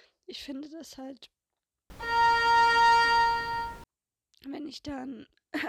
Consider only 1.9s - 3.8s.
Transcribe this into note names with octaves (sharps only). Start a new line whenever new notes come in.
A#4 A#5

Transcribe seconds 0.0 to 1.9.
ich finde das halt,